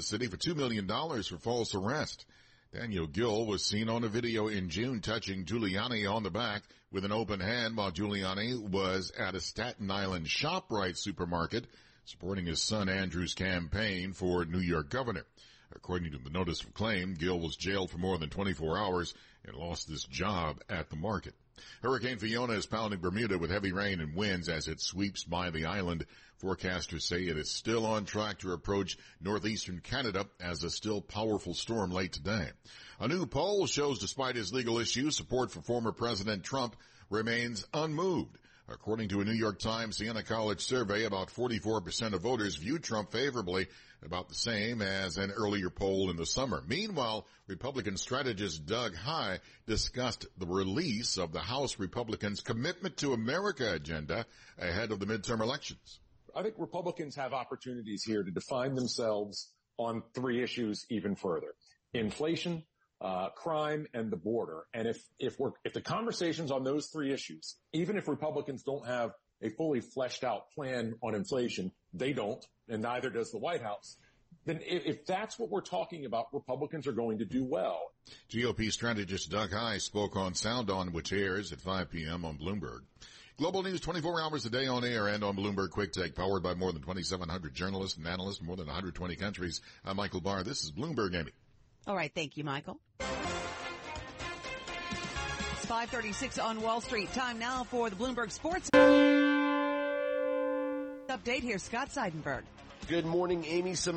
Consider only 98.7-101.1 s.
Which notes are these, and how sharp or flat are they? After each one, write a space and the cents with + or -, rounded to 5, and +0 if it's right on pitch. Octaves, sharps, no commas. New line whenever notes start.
D4 -35 C5 -25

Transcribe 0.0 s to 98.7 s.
city for $2 million for false arrest. Daniel Gill was seen on a video in June touching Giuliani on the back with an open hand while Giuliani was at a Staten Island ShopRite supermarket supporting his son Andrew's campaign for New York governor. According to the notice of claim, Gill was jailed for more than 24 hours and lost his job at the market. Hurricane Fiona is pounding Bermuda with heavy rain and winds as it sweeps by the island. Forecasters say it is still on track to approach northeastern Canada as a still powerful storm late today. A new poll shows despite his legal issues, support for former President Trump remains unmoved. According to a New York Times Siena College survey, about 44% of voters view Trump favorably, about the same as an earlier poll in the summer. Meanwhile, Republican strategist Doug Heye discussed the release of the House Republicans' Commitment to America agenda ahead of the midterm elections. I think Republicans have opportunities here to define themselves on three issues even further. Inflation, uh, crime and the border. And if, if we're, if the conversations on those three issues, even if Republicans don't have a fully fleshed out plan on inflation, they don't, and neither does the White House. Then if that's what we're talking about, Republicans are going to do well. GOP strategist Doug Heye spoke on Sound On, which airs at 5 p.m. on Bloomberg. Global news 24 hours a day on air and on Bloomberg Quick Take, powered by more than 2,700 journalists and analysts in more than 120 countries. I'm Michael Barr. This is Bloomberg Amy. All right. Thank you, Michael. It's 536 on Wall Street. Time now for the Bloomberg Sports